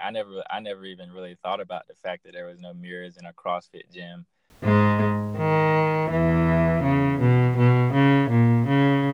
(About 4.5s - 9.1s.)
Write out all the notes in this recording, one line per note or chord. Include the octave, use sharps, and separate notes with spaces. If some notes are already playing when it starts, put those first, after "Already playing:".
G#2 G#3
D#3
E2 E3
C#3
B2
B2
C#3
A#2
C#3